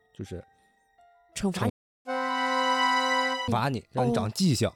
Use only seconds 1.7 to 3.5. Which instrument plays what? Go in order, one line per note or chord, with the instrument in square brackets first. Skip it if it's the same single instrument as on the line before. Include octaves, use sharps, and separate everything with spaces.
[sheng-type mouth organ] C4 C5 F#5 [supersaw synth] B5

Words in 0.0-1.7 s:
就是惩罚你。